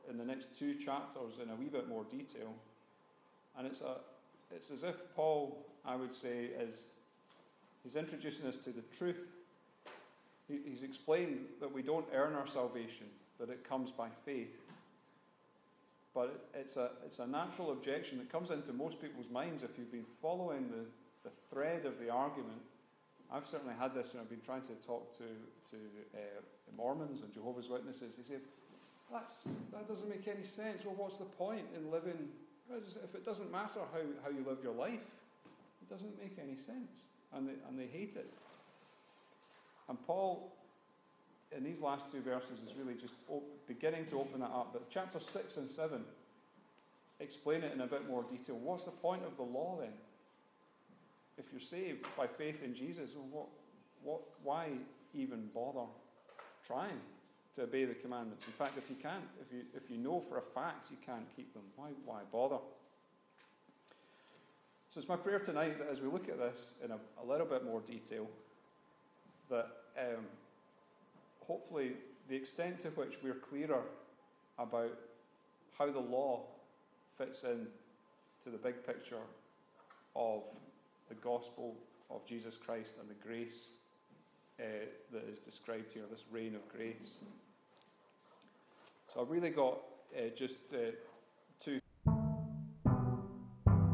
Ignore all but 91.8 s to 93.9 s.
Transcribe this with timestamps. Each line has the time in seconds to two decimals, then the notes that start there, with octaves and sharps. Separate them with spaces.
92.05 G2 D#3 A3
92.85 B2 G3 B3
93.66 G2 E3 G3 B3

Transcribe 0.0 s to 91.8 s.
in the next two chapters in a wee bit more detail. And it's, a, it's as if Paul, I would say, is he's introducing us to the truth. He, he's explained that we don't earn our salvation, that it comes by faith. But it's a, it's a natural objection that comes into most people's minds if you've been following the, the thread of the argument. I've certainly had this when I've been trying to talk to, to uh, Mormons and Jehovah's Witnesses. They say, That's, that doesn't make any sense. Well, what's the point in living? If it doesn't matter how, how you live your life, it doesn't make any sense. And they, and they hate it. And Paul in these last two verses is really just beginning to open that up. But chapter 6 and 7 explain it in a bit more detail. What's the point of the law then? If you're saved by faith in Jesus, what, what, why even bother trying to obey the commandments? In fact, if you can't, if you, if you know for a fact you can't keep them, why, why bother? So it's my prayer tonight that as we look at this in a, a little bit more detail, that um, hopefully the extent to which we're clearer about how the law fits in to the big picture of the gospel of Jesus Christ and the grace uh, that is described here, this reign of grace. So I've really got uh, just uh, two